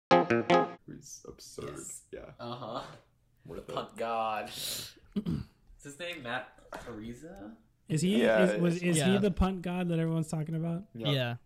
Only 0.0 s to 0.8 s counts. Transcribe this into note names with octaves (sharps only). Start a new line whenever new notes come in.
F3 C4 G#4
A#2
F3 C4 G#4